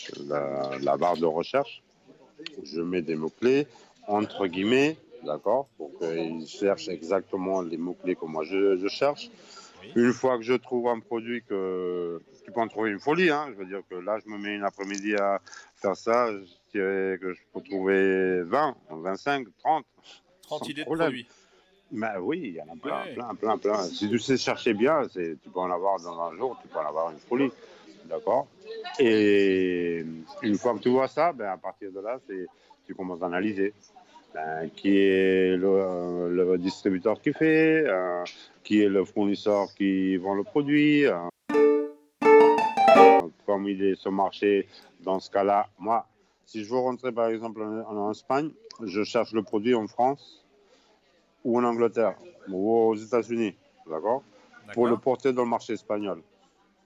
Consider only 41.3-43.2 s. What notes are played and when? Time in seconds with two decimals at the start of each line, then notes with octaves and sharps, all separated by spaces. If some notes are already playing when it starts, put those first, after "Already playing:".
41.49 D4 A4
42.22 D4 A4 A5
42.40 A#5
42.58 A5
42.77 G5
42.88 E5
42.95 C#4 G4 A#4 D5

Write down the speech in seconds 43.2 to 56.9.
comme il est sur le marché. Dans ce cas-là, moi, si je veux rentrer par exemple en, Espagne, je cherche le produit en France ou en Angleterre ou aux États-Unis, d'accord? Pour le porter dans le marché espagnol.